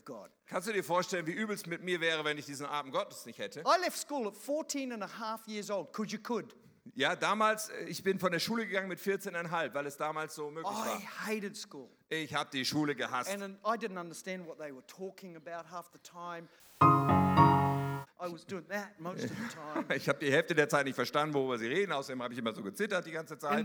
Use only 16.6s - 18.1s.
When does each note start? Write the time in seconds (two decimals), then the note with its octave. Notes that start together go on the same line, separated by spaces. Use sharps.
16.81 C#3 C6 D#6
17.09 F#2
17.37 C#3 A#5 C#6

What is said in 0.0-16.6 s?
God? Kannst du dir vorstellen, wie übel es mit mir wäre, wenn ich diesen Atem Gottes nicht hätte? I left school at 14 and a half years old, because you could. Ja, damals, äh, ich bin von der Schule gegangen mit 14,5, weil es damals so möglich I war. hated school. Ich habe die Schule gehasst. And then I didn't understand what they were talking about half the time.